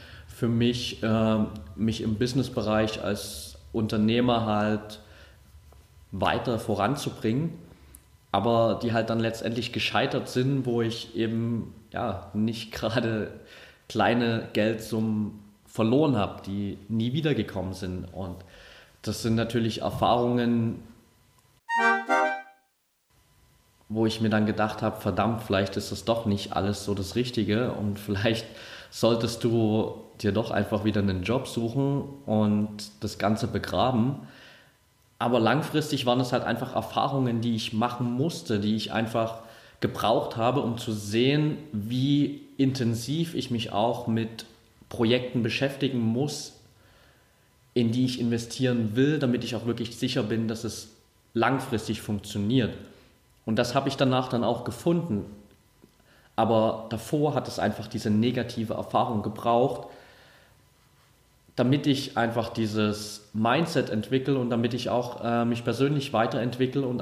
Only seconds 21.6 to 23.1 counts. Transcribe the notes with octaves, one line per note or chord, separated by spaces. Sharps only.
A#5
A#3 G4 G5
C4 D#4 G4 F5
G5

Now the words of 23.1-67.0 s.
wo ich mir dann gedacht habe, verdammt, vielleicht ist das doch nicht alles so das Richtige und vielleicht solltest du dir doch einfach wieder einen Job suchen und das Ganze begraben. Aber langfristig waren es halt einfach Erfahrungen, die ich machen musste, die ich einfach gebraucht habe, um zu sehen, wie intensiv ich mich auch mit Projekten beschäftigen muss, in die ich investieren will, damit ich auch wirklich sicher bin, dass es langfristig funktioniert. Und das habe ich danach dann auch gefunden. Aber davor hat es einfach diese negative Erfahrung gebraucht, damit ich einfach dieses Mindset entwickle und damit ich auch äh, mich persönlich weiterentwickle und